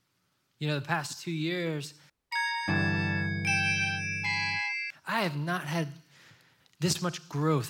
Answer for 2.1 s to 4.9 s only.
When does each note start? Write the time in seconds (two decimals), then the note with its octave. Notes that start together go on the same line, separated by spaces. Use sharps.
2.32 A#5 G#6 C#7
2.68 G2 D3 E3 G3 A5
3.45 G5 D7 E7
4.25 G#5 B5 C7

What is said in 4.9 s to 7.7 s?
I have not had this much growth.